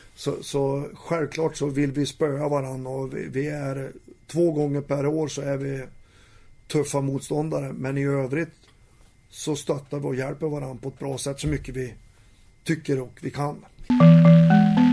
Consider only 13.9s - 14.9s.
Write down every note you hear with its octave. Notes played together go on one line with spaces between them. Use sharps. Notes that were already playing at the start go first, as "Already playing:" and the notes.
Already playing: B3
E3
E3
G#3
B3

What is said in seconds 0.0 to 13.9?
så, så självklart så vill vi spöa varandra och vi, vi är två gånger per år så är vi tuffa motståndare. Men i övrigt så stöttar vi och hjälper varandra på ett bra sätt så mycket vi tycker och vi kan.